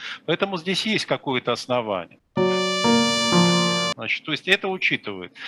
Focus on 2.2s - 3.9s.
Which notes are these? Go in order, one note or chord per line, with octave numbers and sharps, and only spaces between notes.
F#3 D5
A#3
F3